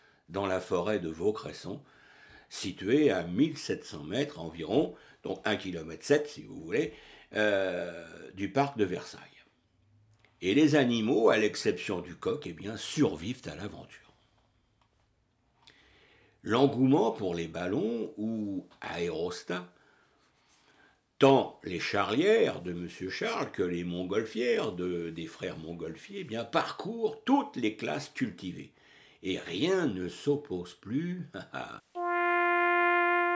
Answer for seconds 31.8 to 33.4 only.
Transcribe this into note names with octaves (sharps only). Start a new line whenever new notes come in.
F4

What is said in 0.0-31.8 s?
dans la forêt de Vaucresson, située à 1700 mètres environ, donc 1 km 7 si vous voulez, euh, du parc de Versailles. Et les animaux, à l'exception du coq, eh bien, survivent à l'aventure. L'engouement pour les ballons ou aérostats tant les charlières de M. Charles que les montgolfières de, des frères montgolfiers eh bien, parcourent toutes les classes cultivées. Et rien ne s'oppose plus